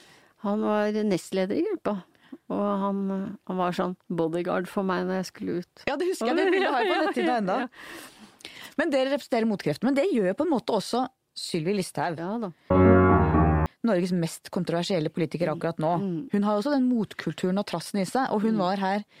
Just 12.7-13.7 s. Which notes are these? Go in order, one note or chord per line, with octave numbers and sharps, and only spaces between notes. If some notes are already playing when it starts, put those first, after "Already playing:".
Already playing: F#2 C#5
A#3
D#2
D#2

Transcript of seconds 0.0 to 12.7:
han var nestleder i gruppa. Og han, han var sånn bodyguard for meg når jeg skulle ut. Ja, det husker jeg. Det bildet har jeg på nettsida ennå. Men dere representerer motkreftene. Men det gjør på en måte også Sylvi Listhaug. Ja.